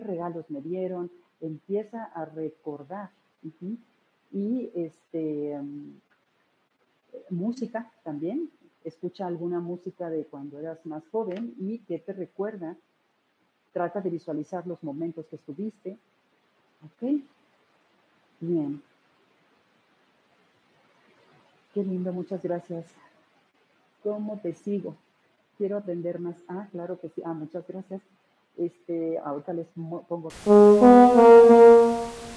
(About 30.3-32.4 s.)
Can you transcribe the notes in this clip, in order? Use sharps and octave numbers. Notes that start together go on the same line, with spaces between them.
G#3
B3
A#3
A#3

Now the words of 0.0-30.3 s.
regalos me dieron, empieza a recordar. Y este, mm, música también, escucha alguna música de cuando eras más joven y que te recuerda, trata de visualizar los momentos que estuviste. ¿Ok? Bien. Qué lindo, muchas gracias. ¿Cómo te sigo? Quiero aprender más. Ah, claro que sí. Ah, muchas gracias. Este, ahorita les pongo